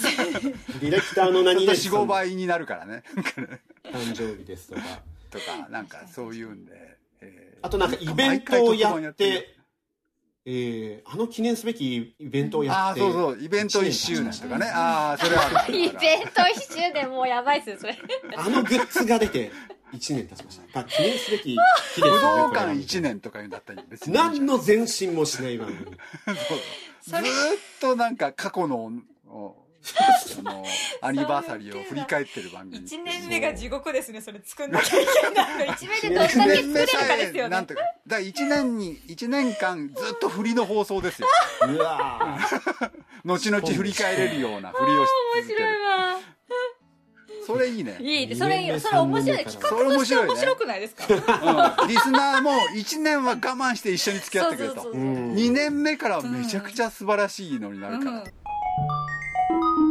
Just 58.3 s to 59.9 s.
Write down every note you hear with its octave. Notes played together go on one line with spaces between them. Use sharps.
G#5
F#5
D3
D6
A#6
C7
F#5
E4
D#6
D#4